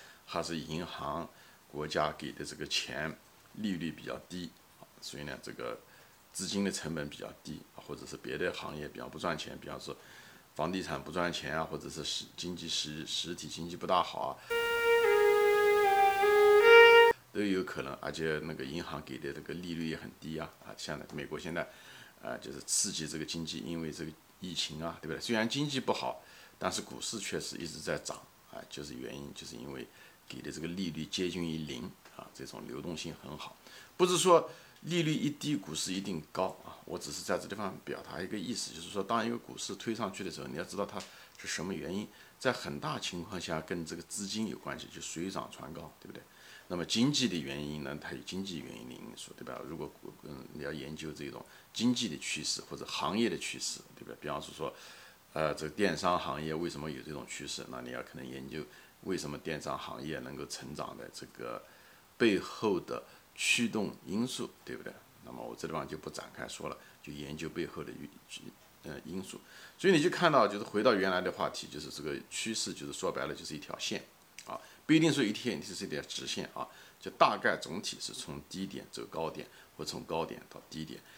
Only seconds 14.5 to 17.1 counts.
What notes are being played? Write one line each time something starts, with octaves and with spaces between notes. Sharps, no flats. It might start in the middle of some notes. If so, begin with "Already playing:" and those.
Already playing: A#4
G#4
G4
G#4
A#4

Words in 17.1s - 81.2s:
都有可能。而且那个银行给的这个利率也很低啊啊，像美国现在啊，就是刺激这个经济，因为这个疫情啊，对不对？虽然经济不好。但是股市确实一直在涨啊，就是原因就是因为给的这个利率接近于零啊，这种流动性很好。不是说利率一低股市一定高啊，我只是在这地方表达一个意思，就是说当一个股市推上去的时候，你要知道它是什么原因，在很大情况下跟这个资金有关系，就水涨船高，对不对？那么经济的原因呢，它有经济原因的因素，对吧？如果嗯你要研究这种经济的趋势或者行业的趋势，对不对？比方说说。呃，这个电商行业为什么有这种趋势？那你要可能研究为什么电商行业能够成长的这个背后的驱动因素，对不对？那么我这地方就不展开说了，就研究背后的因呃因素。所以你就看到，就是回到原来的话题，就是这个趋势，就是说白了就是一条线啊，不一定说一天是一条直线啊，就大概总体是从低点走高点，或从高点到低点。